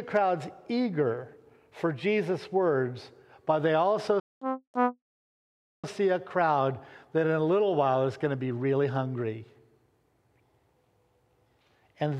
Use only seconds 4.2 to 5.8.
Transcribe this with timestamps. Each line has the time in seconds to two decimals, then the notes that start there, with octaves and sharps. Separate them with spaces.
4.43 C4
4.76 B3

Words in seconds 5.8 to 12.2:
see a crowd that in a little while is going to be really hungry. And